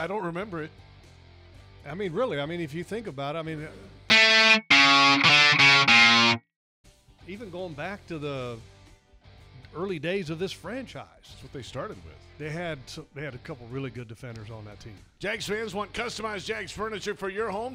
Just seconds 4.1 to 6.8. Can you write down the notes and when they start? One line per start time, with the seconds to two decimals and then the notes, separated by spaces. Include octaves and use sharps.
4.11 A3
4.71 C#3
5.25 E3
5.30 D3
5.60 C#3
5.89 A#2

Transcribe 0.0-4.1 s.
I don't remember it. I mean, really. I mean, if you think about it, I mean,